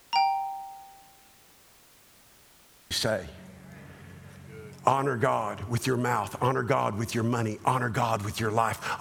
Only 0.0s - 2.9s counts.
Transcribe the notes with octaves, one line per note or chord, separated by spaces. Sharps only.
G5 A#5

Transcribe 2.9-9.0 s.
say. Honor God with your mouth, honor God with your money, honor God with your life,